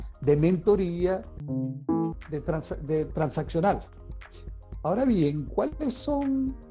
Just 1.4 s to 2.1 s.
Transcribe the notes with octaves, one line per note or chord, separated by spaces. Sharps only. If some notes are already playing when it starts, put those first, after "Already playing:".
Already playing: D3
C3
E3 A3